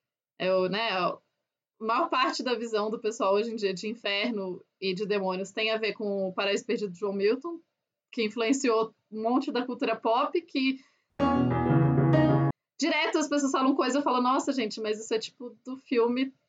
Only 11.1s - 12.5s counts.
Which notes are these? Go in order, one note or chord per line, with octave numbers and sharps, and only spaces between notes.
E2 C#4
B2
E2
C#3 E3
E2
C#3 E3
E2 D#4
C#3 E3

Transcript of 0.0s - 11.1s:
eu, né, a maior parte da visão do pessoal hoje em dia de inferno e de demônios tem a ver com o Paraíso Perdido de João Milton, que influenciou um monte da cultura pop, que